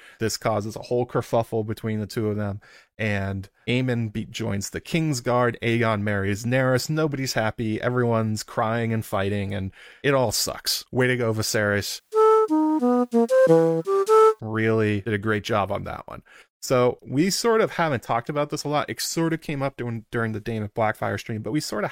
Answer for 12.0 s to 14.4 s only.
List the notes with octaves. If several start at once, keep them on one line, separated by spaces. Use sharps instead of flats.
A4
D#4
B3
A#3
C5
E3
G4
A4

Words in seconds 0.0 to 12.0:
This causes a whole kerfuffle between the two of them, and Aemon be- joins the Kingsguard. Aegon marries Naerys. Nobody's happy. Everyone's crying and fighting, and it all sucks. Way to go, Viserys.